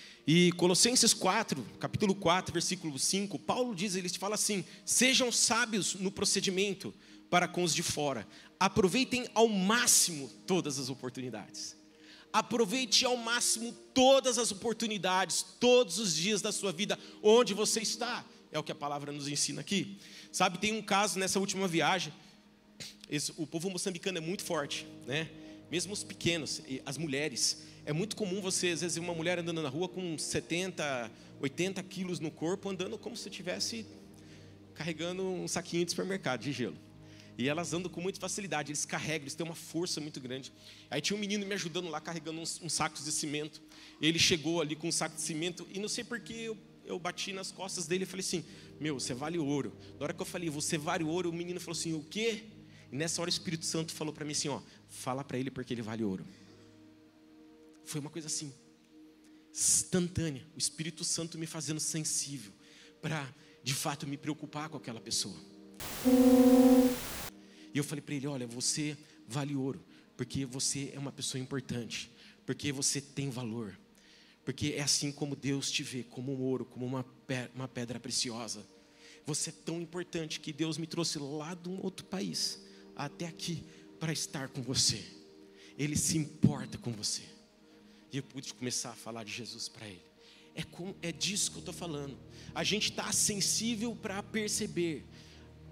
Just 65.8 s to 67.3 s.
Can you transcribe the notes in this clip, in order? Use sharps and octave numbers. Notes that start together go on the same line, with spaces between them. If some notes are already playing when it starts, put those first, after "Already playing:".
B3 C4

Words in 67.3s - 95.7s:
E eu falei para ele: olha, você vale ouro, porque você é uma pessoa importante, porque você tem valor, porque é assim como Deus te vê, como um ouro, como uma, uma pedra preciosa. Você é tão importante que Deus me trouxe lá de um outro país até aqui para estar com você. Ele se importa com você. E eu pude começar a falar de Jesus para ele. É, com, é disso que eu estou falando. A gente está sensível para perceber